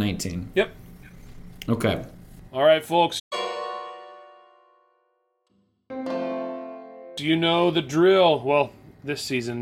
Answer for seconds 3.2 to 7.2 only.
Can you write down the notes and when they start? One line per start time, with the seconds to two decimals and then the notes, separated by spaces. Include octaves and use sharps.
3.32 F4 F#4 A#4 B4 D5 C#6
5.90 C4
6.06 F3 A3